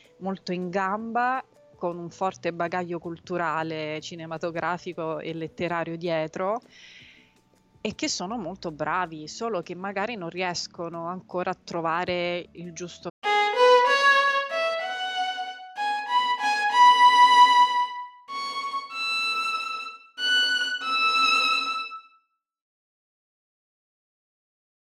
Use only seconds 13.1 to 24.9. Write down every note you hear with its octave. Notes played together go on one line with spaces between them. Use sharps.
G#4
B4
C#5
E5
F#5
G#5
B5
G#5
B5
C#6
E6
F#6
E6